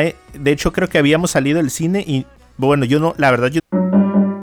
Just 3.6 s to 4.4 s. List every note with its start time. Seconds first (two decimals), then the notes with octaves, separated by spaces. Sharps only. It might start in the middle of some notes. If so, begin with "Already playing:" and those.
3.72 F#3
3.93 G3
4.14 G3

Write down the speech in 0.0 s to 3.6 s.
¿eh? De hecho, creo que habíamos salido del cine y, bueno, yo no, la verdad, yo